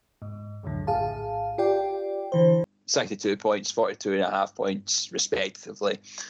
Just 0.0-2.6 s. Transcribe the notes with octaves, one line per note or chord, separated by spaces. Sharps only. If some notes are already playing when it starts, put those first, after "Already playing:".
G#2
C#2 F#2 A2 D3
A#1 A2 G#4 F5 A5
F4 G4 D5 G5
D3 E3 C5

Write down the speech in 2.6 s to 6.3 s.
sixty-two points, forty-two and a half points respectively.